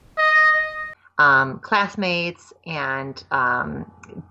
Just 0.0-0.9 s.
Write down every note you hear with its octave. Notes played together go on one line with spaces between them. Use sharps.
D#5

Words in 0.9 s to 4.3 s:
um, classmates and um,